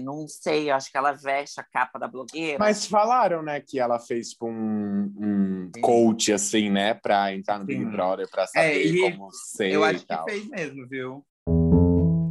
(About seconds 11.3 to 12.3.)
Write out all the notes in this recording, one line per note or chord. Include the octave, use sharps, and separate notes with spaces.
E2
F2
E3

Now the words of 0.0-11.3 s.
Não sei, eu acho que ela veste a capa da blogueira. Mas falaram, né, que ela fez tipo um, um coach, assim, né, pra entrar no Big Sim. Brother, pra saber É, e como ser Eu acho e que fez mesmo, viu?